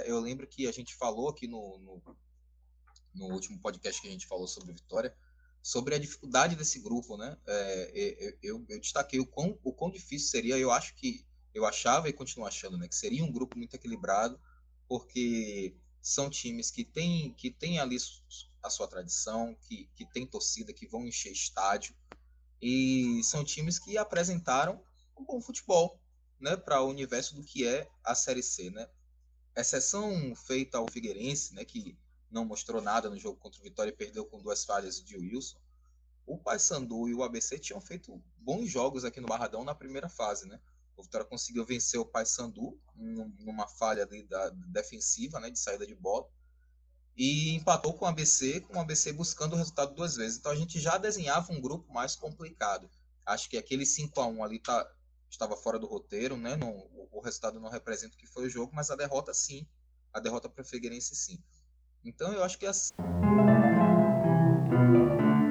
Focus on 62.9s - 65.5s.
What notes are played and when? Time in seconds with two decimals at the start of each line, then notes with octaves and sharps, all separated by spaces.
62.99 F2
63.23 C3 G#3
63.38 E5
63.47 A2 D5
63.64 F5
63.72 F3 G#3
63.81 E5
63.97 C2
64.21 C3 E3
64.46 C2
64.70 B2 B3 F4
64.95 D2 D5
65.19 D3 A3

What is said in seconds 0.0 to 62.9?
Eu lembro que a gente falou aqui no, no, no último podcast que a gente falou sobre Vitória, sobre a dificuldade desse grupo, né? É, eu, eu, destaquei o quão, o quão difícil seria, eu acho que, eu achava e continuo achando, né? Que seria um grupo muito equilibrado, porque são times que têm que tem ali a sua tradição, que, que tem torcida, que vão encher estádio, e são times que apresentaram um bom futebol, né? Para o universo do que é a Série C, né? Exceção feita ao Figueirense, né? Que não mostrou nada no jogo contra o Vitória e perdeu com duas falhas de Wilson. O Paysandu e o ABC tinham feito bons jogos aqui no Barradão na primeira fase, né? O Vitória conseguiu vencer o Paysandu numa falha da, defensiva, né, de saída de bola, e empatou com o ABC, com o ABC buscando o resultado duas vezes. Então a gente já desenhava um grupo mais complicado. Acho que aquele 5 a 1 ali tá, estava fora do roteiro, né? Não, o, o, resultado não representa o que foi o jogo, mas a derrota sim, a derrota para o Figueirense sim. Então eu acho que a,